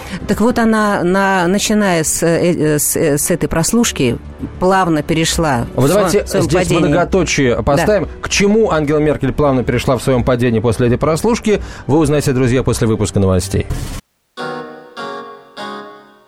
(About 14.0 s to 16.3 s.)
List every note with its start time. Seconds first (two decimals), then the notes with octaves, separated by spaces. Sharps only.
14.37 D#2 D#3 F#3 B3 F#4
14.97 C#3 F#3 A#3
15.57 C#3 G#3 D#4 F#4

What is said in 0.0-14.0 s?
Так вот, она, на, начиная с, э, с, с этой прослушки, плавно перешла Вы в давайте здесь падении. многоточие поставим. Да. К чему Ангела Меркель плавно перешла в своем падении после этой прослушки, вы узнаете, друзья, после выпуска новостей.